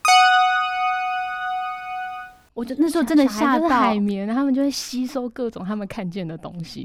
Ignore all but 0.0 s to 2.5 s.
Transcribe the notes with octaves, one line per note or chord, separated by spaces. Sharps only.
F#5 D#6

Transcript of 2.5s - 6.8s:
我就那时候真的吓到海，绵，他们就会吸收各种他们看见的东西。